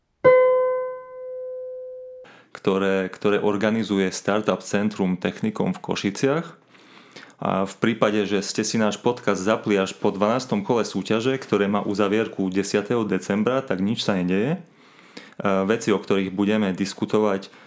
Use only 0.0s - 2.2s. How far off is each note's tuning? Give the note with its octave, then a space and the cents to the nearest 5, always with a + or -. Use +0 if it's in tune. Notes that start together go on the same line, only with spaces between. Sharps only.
C5 -45